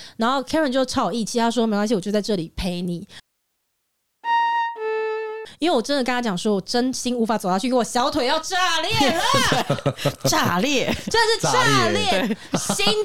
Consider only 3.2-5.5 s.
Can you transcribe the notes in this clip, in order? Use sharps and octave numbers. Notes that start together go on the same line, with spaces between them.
A#5
A4